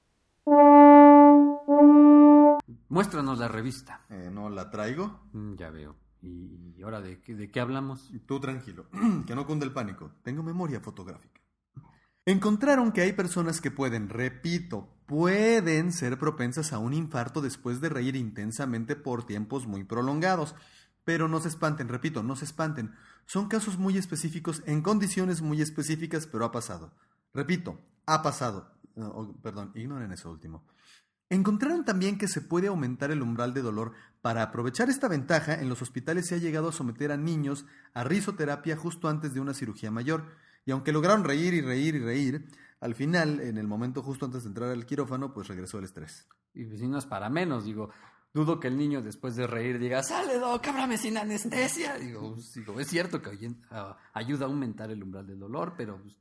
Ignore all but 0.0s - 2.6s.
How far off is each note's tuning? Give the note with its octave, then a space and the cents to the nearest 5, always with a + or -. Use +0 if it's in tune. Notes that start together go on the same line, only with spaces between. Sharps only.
D4 -25
D4 +0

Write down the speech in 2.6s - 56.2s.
Muéstranos la revista. Eh, ¿No la traigo? Mm, ya veo. ¿Y ahora de qué, de qué hablamos? Tú tranquilo, que no cunde el pánico. Tengo memoria fotográfica. Encontraron que hay personas que pueden, repito, pueden ser propensas a un infarto después de reír intensamente por tiempos muy prolongados. Pero no se espanten, repito, no se espanten. Son casos muy específicos en condiciones muy específicas, pero ha pasado. Repito, ha pasado. perdón, ignoren eso último. Encontraron también que se puede aumentar el umbral de dolor. Para aprovechar esta ventaja, en los hospitales se ha llegado a someter a niños a risoterapia justo antes de una cirugía mayor. Y aunque lograron reír y reír y reír, al final, en el momento justo antes de entrar al quirófano, pues regresó el estrés. Y pues, si no es para menos, digo, dudo que el niño después de reír diga, sale, doc, ábrame sin anestesia. Digo, digo, es cierto que ah, ayuda a aumentar el umbral del dolor, pero pues,